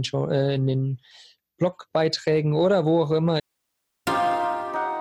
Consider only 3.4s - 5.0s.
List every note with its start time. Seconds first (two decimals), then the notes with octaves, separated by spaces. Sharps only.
4.07 D#4 F4 G4 C5
4.73 D#4 F#5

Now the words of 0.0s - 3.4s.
Show, äh, in den Blogbeiträgen oder wo auch immer.